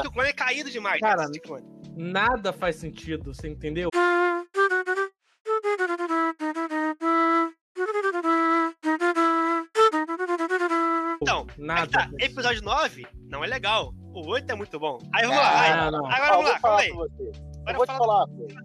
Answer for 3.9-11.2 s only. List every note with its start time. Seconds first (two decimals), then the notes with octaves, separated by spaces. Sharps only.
3.94 F4
4.55 G4
4.70 F#4
4.86 F#4
4.96 G4
5.47 A4
5.63 G#4
5.78 F#4
5.88 F4
5.98 F4
6.08 E4
6.40 D#4
6.55 E4
6.70 D#4
7.01 E4
7.77 F#4
7.87 A4
7.93 G#4
8.03 G4
8.13 F4
8.23 E4
8.84 D#4
9.00 F4
9.15 E4
9.76 A4
9.92 D#4
10.08 E4
10.18 F#4
10.27 F4
10.38 E4
10.49 F#4
10.59 F4
10.69 E4